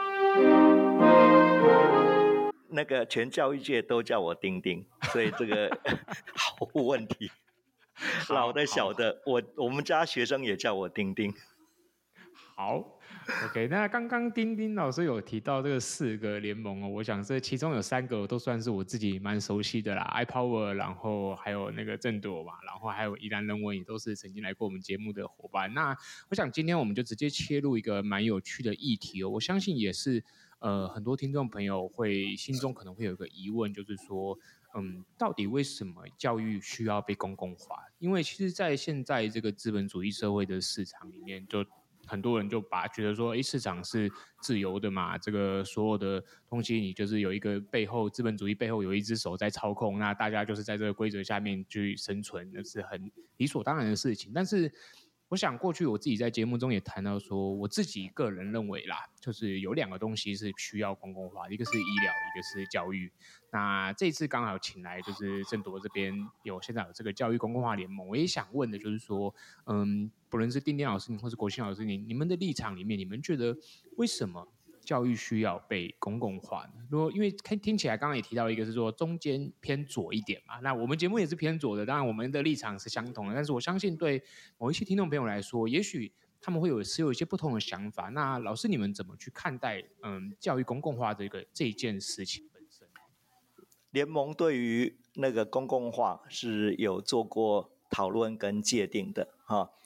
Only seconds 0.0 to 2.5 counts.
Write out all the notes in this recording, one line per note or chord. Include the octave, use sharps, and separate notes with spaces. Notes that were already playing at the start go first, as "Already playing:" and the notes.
Already playing: G4
G3 C4 D#4
F3 A#3 D#4 C5
D3 F3 C4 D#4 A#4
G#4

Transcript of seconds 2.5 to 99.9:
那个全教育界都叫我丁丁，所以这个毫无问题。老的小的，我我们家学生也叫我丁丁。好，OK。那刚刚丁丁老师有提到这个四个联盟哦，我想这其中有三个都算是我自己蛮熟悉的啦，iPower，然后还有那个正朵嘛，然后还有宜兰人文也都是曾经来过我们节目的伙伴。那我想今天我们就直接切入一个蛮有趣的议题哦，我相信也是呃很多听众朋友会心中可能会有一个疑问，就是说。嗯，到底为什么教育需要被公共化？因为其实，在现在这个资本主义社会的市场里面，就很多人就把觉得说，哎，市场是自由的嘛，这个所有的东西你就是有一个背后资本主义背后有一只手在操控，那大家就是在这个规则下面去生存，那是很理所当然的事情。但是，我想过去我自己在节目中也谈到说，我自己个人认为啦，就是有两个东西是需要公共化，一个是医疗，一个是教育。那这次刚好请来就是郑铎这边有现在有这个教育公共化联盟，我也想问的就是说，嗯，不论是丁丁老师您或是国庆老师您，你们的立场里面，你们觉得为什么？教育需要被公共化？如果因为听听起来，刚刚也提到一个是说中间偏左一点嘛，那我们节目也是偏左的，当然我们的立场是相同的，但是我相信对某一些听众朋友来说，也许他们会有持有一些不同的想法。那老师你们怎么去看待嗯教育公共化这个这一件事情本身？联盟对于那个公共化是有做过讨论跟界定的哈。